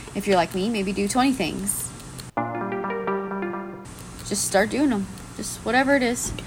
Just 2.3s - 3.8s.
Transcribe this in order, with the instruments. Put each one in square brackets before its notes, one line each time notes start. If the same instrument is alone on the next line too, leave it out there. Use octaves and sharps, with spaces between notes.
[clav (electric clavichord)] A#2 D4
F4
G3
G4
G3
A#4
G3 G4
G3
F4
G3